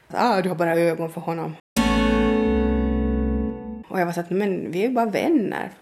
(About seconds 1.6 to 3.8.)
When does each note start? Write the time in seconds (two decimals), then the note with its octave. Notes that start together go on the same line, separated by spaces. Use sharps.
1.76 A1 A3 B3 C#4
2.46 C2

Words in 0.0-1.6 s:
Ah, du har bara ögon för honom.